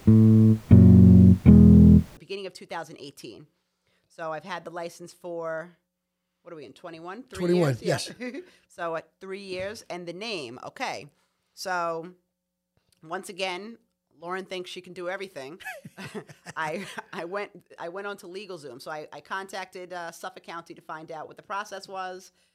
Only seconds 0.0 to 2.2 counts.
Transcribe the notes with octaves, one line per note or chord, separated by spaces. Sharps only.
A2
F#2 A#2 F#3
E1 E2 G#3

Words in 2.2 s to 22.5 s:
beginning of 2018. So I've had the license for what are we in 21? Three 21, years? yes. Yeah. so at three years and the name. Okay. So once again, Lauren thinks she can do everything. I I went I went on to LegalZoom. So I, I contacted uh, Suffolk County to find out what the process was